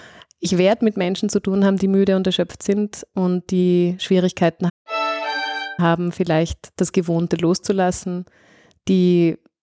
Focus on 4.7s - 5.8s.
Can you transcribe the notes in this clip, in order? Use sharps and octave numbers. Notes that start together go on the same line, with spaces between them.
D4 A4 E5 E6
G5 G6